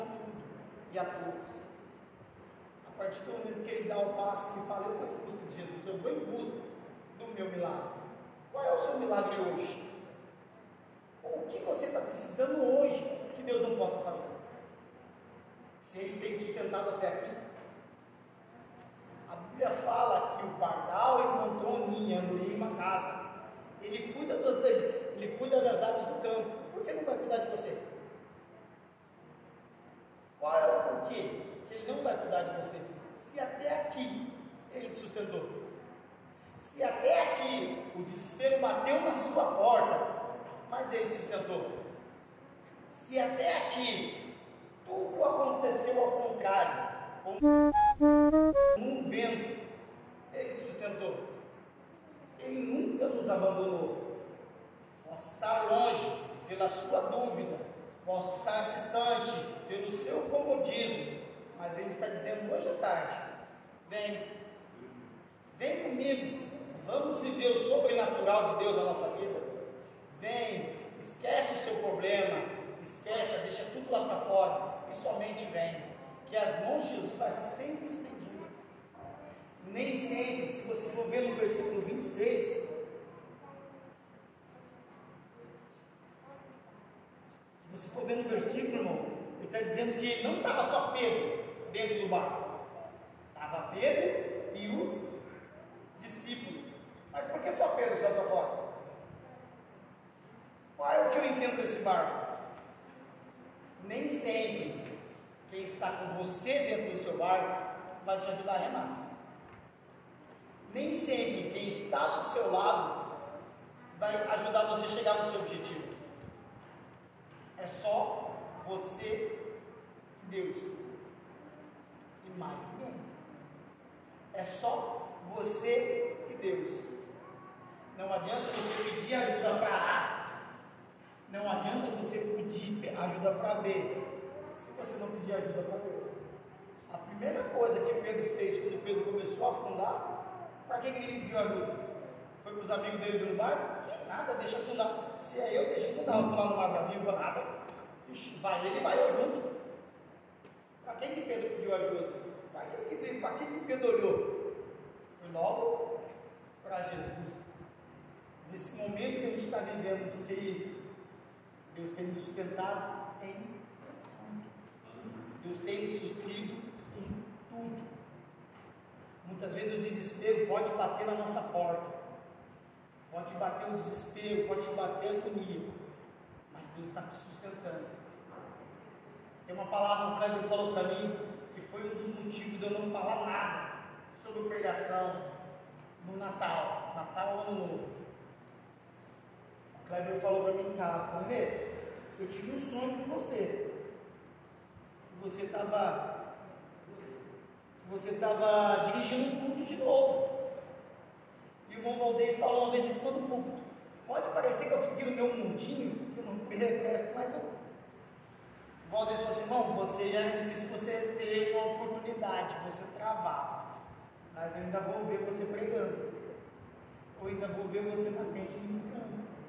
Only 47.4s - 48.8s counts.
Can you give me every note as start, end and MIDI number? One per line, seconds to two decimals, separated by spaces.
47.41 47.71 62
47.73 47.91 80
48.00 48.29 62
48.31 48.52 63
48.54 48.73 73